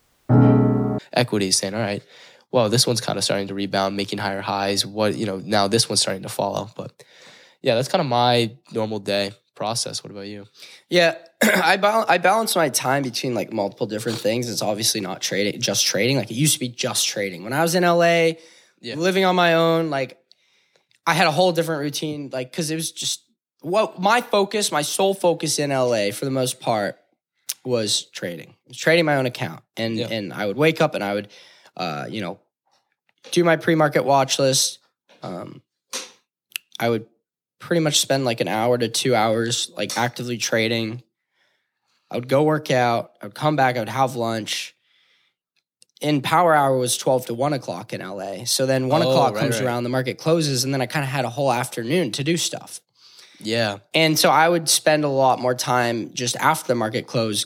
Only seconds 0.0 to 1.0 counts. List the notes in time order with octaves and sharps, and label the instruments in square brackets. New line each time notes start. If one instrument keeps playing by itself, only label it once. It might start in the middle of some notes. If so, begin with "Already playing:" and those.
[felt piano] B1 B2 G#3 C#4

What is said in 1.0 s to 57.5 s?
equities, saying, all right, well, this one's kind of starting to rebound, making higher highs. What you know now, this one's starting to follow. But yeah, that's kind of my normal day process. What about you? Yeah, I bal- I balance my time between like multiple different things. It's obviously not trading, just trading. Like it used to be just trading. When I was in LA, Yeah. living on my own, like I had a whole different routine. Like because it was just what my focus, my sole focus in LA for the most part was trading. Was trading my own account, and Yeah. and I would wake up and I would, uh, you know, do my pre market watch list. Um, I would pretty much spend like an hour to two hours like actively trading. I would go work out. I would come back. I would have lunch. In power hour was 12 to 1 o'clock in LA. So then 1 Oh, o'clock right, comes right. around, the market closes, and then I kind of had a whole afternoon to do stuff. Yeah, And so I would spend a lot more time just after the market closed